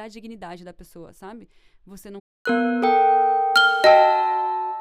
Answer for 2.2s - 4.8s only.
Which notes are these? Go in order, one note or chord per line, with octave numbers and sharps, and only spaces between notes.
B3 A#4 F#6
A4 A#4 G5
F6 G7
F#4 D#5 G5 A5 E6